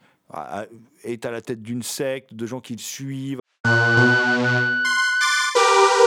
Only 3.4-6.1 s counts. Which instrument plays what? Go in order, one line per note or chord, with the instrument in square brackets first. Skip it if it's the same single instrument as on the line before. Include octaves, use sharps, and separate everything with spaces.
[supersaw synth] A#2 [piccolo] F#6
[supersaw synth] B2
[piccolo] F#6
[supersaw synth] C6
C6 D6 A6
[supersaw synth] G4 A#4 B4 [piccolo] D6